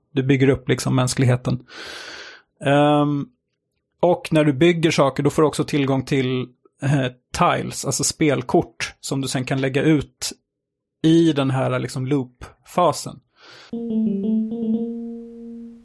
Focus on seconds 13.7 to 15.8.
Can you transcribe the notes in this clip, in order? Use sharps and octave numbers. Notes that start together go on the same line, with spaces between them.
A#3
A3
G3
A3
A#3
A3
A#3